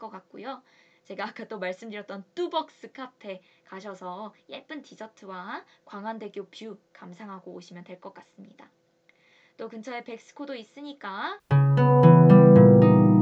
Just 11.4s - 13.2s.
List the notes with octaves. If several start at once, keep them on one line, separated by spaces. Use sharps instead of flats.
C#3
B3
E3
G3
A#2
D#4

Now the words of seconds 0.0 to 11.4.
것 같고요. 제가 아까 또 말씀드렸던 뚜벅스 카페 가셔서 예쁜 디저트와 광안대교 뷰 감상하고 오시면 될것 같습니다. 또 근처에 백스코도 있으니까